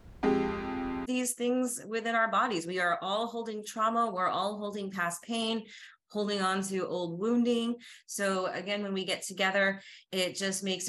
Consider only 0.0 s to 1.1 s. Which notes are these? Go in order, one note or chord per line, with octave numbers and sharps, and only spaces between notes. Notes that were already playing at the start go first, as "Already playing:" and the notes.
F2 G#3 G4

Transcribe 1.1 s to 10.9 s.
these things within our bodies. We are all holding trauma, we're all holding past pain, holding on to old wounding. So again, when we get together, it just makes